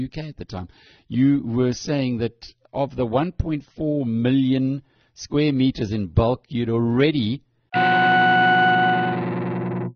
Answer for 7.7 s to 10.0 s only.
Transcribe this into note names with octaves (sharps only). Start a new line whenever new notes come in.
B2 F3 F#3 F#5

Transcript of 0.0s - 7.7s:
UK at the time, you were saying that of the 1.4 million square meters in bulk, you'd already